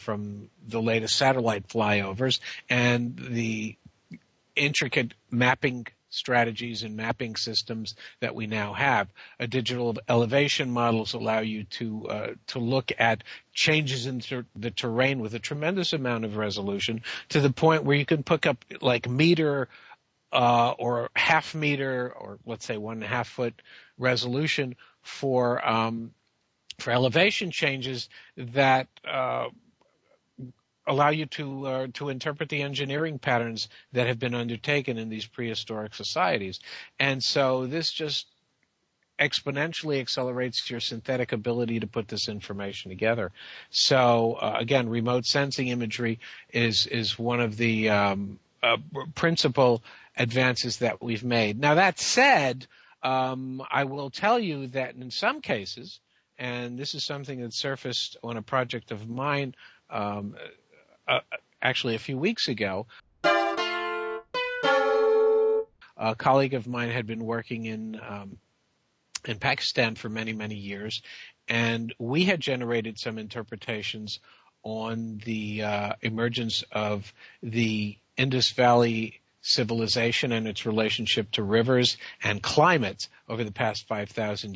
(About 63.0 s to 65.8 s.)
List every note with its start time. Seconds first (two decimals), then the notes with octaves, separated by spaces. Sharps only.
63.24 E4 G4 D5
63.57 A3 F4
64.34 B4
64.63 C4 C#4 A4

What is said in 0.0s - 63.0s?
from the latest satellite flyovers and the intricate mapping strategies and mapping systems that we now have. A digital elevation models allow you to uh, to look at changes in ter- the terrain with a tremendous amount of resolution to the point where you can pick up like meter uh, or half meter or let's say one and a half foot resolution for um, for elevation changes that uh, allow you to uh, to interpret the engineering patterns that have been undertaken in these prehistoric societies. And so this just exponentially accelerates your synthetic ability to put this information together. So uh, again, remote sensing imagery is is one of the um, uh, principal advances that we've made. Now that said, um, I will tell you that in some cases, and this is something that surfaced on a project of mine um, uh, actually a few weeks ago,